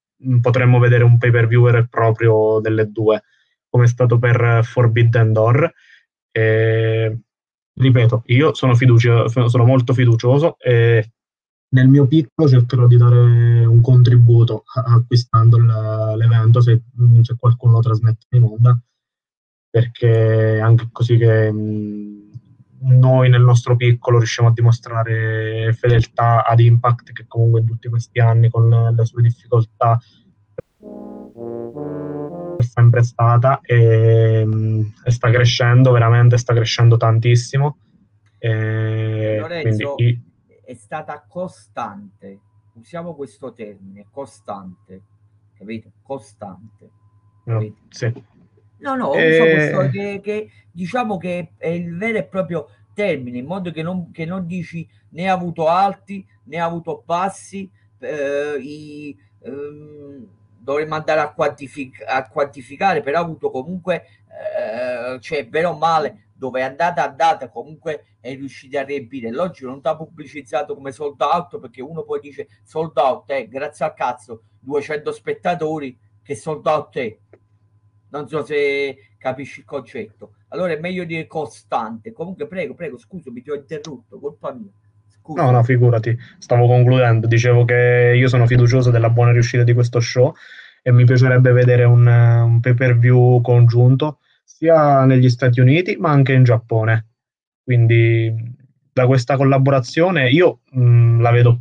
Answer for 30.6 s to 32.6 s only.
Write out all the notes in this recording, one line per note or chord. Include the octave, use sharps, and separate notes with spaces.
B1 G#3
G2 A#2
F#2 D3
F2 D#3 F3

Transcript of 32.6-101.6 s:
sempre stata e, e sta crescendo, veramente sta crescendo tantissimo eh, Lorenzo quindi... è stata costante, usiamo questo termine, costante, capito? Costante. Capito? No, sì. No, no, e... uso questo che, che, diciamo che è il vero e proprio termine, in modo che non, che non dici ne ha avuto alti, ne ha avuto bassi, eh, i, ehm, dovremmo andare a, quantific- a, quantificare, però ha avuto comunque, eh, cioè, bene o male, dove è andata andata comunque è riuscita a riempire. L'oggi non sta pubblicizzato come sold out perché uno poi dice sold out è eh, grazie al cazzo 200 spettatori che sold out è non so se capisci il concetto allora è meglio dire costante comunque prego prego scusami ti ho interrotto colpa mia Scusa. No, no, figurati, stavo concludendo. Dicevo che io sono fiducioso della buona riuscita di questo show e mi piacerebbe vedere un, un pay per view congiunto sia negli Stati Uniti ma anche in Giappone. Quindi da questa collaborazione io mh, la vedo